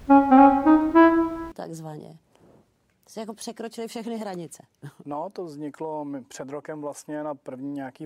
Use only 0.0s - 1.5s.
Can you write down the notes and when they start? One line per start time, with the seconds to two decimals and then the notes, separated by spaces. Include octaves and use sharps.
0.09 C#4
0.31 C4
0.38 C#4
0.66 D#4
0.94 E4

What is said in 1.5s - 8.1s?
takzvaně? Jste jako překročili všechny hranice. No, to vzniklo před rokem vlastně na první nějaký